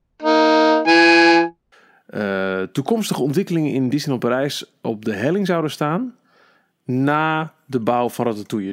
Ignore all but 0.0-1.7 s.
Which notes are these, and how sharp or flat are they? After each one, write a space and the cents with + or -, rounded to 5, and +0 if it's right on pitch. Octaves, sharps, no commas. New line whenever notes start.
A#3 +0 D#4 +10
E3 +40 G#5 +5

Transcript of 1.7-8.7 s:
eh, toekomstige ontwikkelingen in Disneyland Parijs op de helling zouden staan na de bouw van Ratatouille.